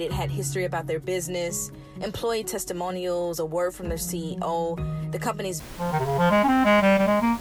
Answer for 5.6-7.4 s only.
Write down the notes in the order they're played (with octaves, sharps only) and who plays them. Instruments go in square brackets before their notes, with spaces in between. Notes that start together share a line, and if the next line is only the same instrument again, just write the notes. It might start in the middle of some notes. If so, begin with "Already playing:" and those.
[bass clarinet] F3
D#3
C3
C#3
F3
G#3
C#4
C4
G#3
G3
G3
G#3
A#3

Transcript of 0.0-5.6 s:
It had history about their business, employee testimonials, a word from their CEO, the company's